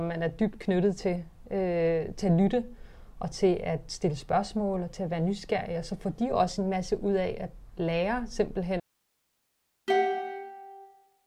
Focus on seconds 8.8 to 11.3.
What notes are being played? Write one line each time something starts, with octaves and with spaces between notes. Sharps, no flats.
G4 F#5